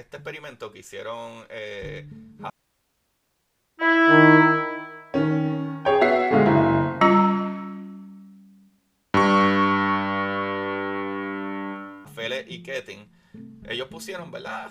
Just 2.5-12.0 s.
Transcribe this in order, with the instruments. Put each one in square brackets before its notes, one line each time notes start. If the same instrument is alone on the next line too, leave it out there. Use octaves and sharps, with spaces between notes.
[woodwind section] E4
[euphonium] D#3
[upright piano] D#3 C#4
G#4 C#5 G5
B3 F#4 E5 C7
G1 D3 G#3 F5
F#1 E4
[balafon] G3 C#4 F4 A#5
[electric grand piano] G2 C#6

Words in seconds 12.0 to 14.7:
y Keting, ellos pusieron, ¿verdad?